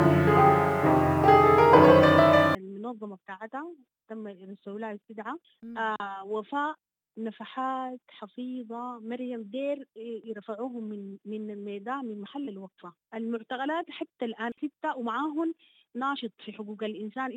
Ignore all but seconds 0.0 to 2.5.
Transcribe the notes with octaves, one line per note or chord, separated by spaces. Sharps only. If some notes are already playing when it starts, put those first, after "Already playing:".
Already playing: F#2 D3 F3 E4
G#4
G4
F2 C3 D#3
G4
G#4
A4
A#4
F#2 D#3 B4
C#5
C5
D5
E5
D5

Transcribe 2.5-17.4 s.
المنظمة بتاعتها تم يرسلوا لها استدعاء. آه وفاء نفحات حفيظة مريم دير يرفعوهم من من الميدان من محل الوقفة. المعتقلات حتى الآن ستة ومعاهم ناشط في حقوق الإنسان